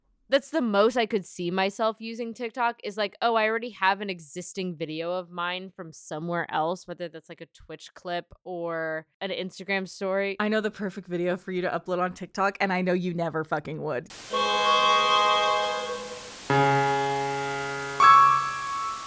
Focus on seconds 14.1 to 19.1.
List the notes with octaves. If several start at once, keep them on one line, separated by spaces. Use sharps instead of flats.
G#3 B4 C5 C#6
C#3
C#6 D6 E6 G#6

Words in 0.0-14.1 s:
that's the most I could see myself using TikTok is like, oh, I already have an existing video of mine from somewhere else, whether that's like a Twitch clip or an Instagram story. I know the perfect video for you to upload on TikTok, and I know you never fucking would.